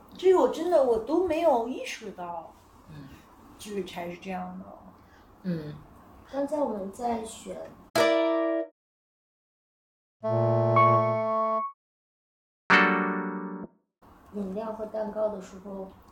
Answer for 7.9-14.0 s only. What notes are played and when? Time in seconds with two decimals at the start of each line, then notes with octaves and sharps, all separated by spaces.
7.96 E4 A#4 D5
10.23 A#2 A3
10.76 C#6
12.70 F#3 G3 A#3 D4 F#4 A4